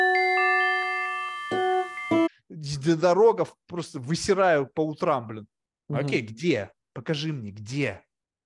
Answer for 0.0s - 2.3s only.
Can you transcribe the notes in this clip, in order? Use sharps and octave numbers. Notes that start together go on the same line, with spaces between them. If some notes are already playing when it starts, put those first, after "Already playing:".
Already playing: F#4 A6
C7
D6
G7
A6
C7
D6
F#4 G7
A6
C7
E4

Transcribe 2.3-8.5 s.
дорогов просто высираю по утрам, блин. Окей, Мгм. где? Покажи мне, где?